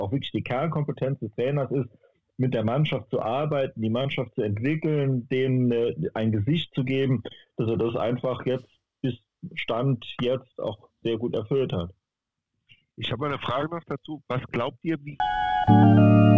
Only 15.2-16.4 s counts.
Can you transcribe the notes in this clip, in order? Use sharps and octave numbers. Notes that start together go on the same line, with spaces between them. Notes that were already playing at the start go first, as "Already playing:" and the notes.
Already playing: F#5 G#5
A2 F#3 A3 D4 F#5 G#5
F5 G5
D#5 F5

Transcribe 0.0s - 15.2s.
auch wirklich die Kernkompetenz des Trainers ist, mit der Mannschaft zu arbeiten, die Mannschaft zu entwickeln, denen äh, ein Gesicht zu geben, dass er das einfach jetzt bis Stand jetzt auch sehr gut erfüllt hat. Ich habe eine Frage noch dazu. Was glaubt ihr, wie